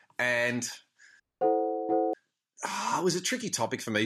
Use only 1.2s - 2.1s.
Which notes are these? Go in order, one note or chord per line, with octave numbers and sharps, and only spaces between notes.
E4 A4 C5 F#5
E4 A4 C5 F#5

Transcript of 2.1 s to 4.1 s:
oh, it was a tricky topic for me.